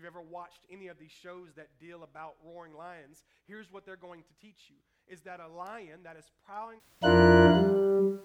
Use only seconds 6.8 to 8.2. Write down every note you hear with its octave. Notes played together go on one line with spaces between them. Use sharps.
F2 D4 E4 F4 A#4 F#6
G3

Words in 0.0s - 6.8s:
ever watched any of these shows that deal about roaring lions, here's what they're going to teach you is that a lion that is prowling